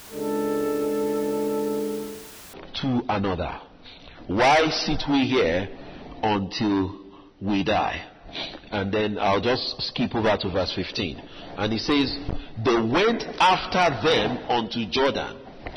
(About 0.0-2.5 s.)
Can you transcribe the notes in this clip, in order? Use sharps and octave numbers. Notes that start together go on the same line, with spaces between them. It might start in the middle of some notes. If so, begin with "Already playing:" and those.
C#2 G#3 D4 A4